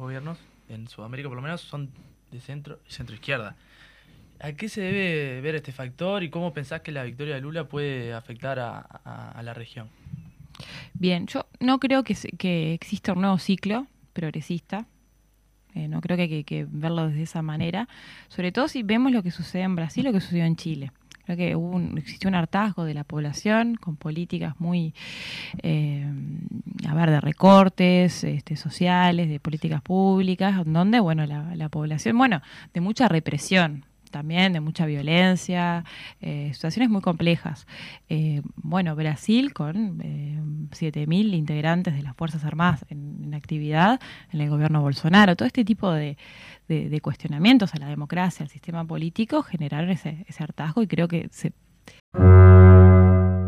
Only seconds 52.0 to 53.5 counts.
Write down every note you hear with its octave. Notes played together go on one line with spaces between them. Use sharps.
F#2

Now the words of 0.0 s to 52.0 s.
gobiernos, en Sudamérica por lo menos, son de centro y centro izquierda. ¿A qué se debe ver este factor y cómo pensás que la victoria de Lula puede afectar a, a- a la región? Bien, yo no creo que, que exista un nuevo ciclo progresista. Eh, no creo que hay que, verlo desde esa manera. Sobre todo si vemos lo que sucede en Brasil, lo que sucedió en Chile. Creo que hubo un, existió un hartazgo de la población con políticas muy, eh, a ver, de recortes este, sociales, de políticas públicas, donde, bueno, la, la población, bueno, de mucha represión también, de mucha violencia, eh, situaciones muy complejas. Eh, bueno, Brasil con eh, 7.000 integrantes de las Fuerzas Armadas en, actividad en el gobierno Bolsonaro, todo este tipo de, cuestionamientos a la democracia, al sistema político, generaron ese, ese hartazgo y creo que se,